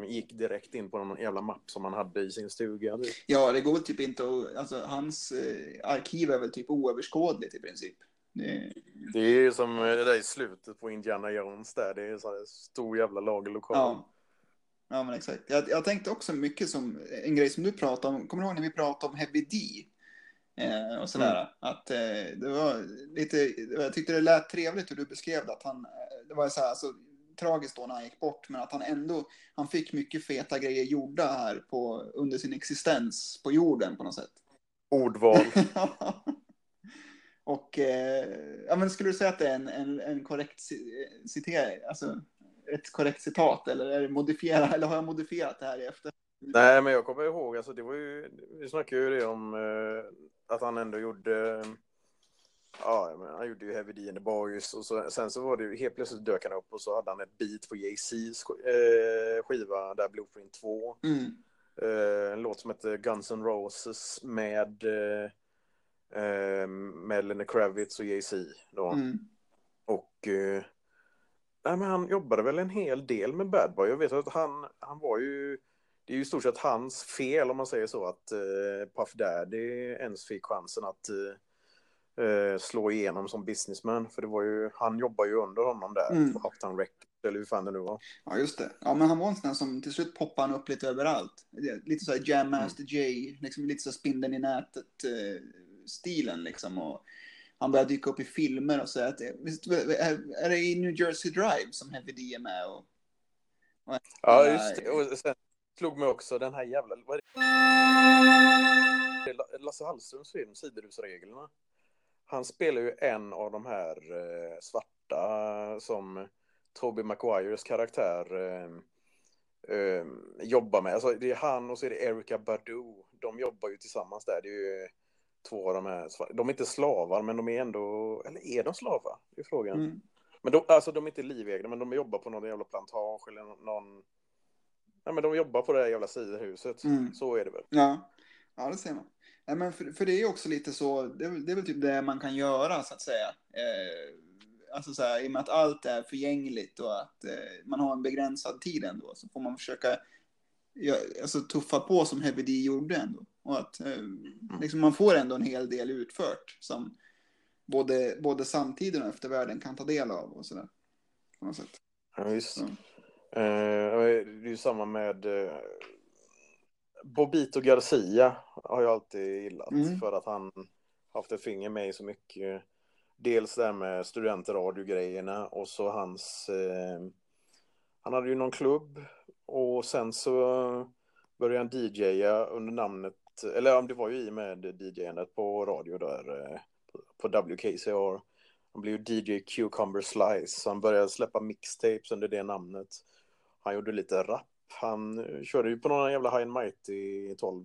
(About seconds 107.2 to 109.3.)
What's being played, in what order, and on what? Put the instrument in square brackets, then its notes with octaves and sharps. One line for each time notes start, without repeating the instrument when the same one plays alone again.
[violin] C4 E6 [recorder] A6